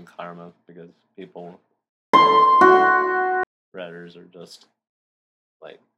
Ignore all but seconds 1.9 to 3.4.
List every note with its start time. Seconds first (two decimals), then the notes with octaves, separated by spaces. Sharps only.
2.13 C6
2.61 F#4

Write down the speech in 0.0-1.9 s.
karma because people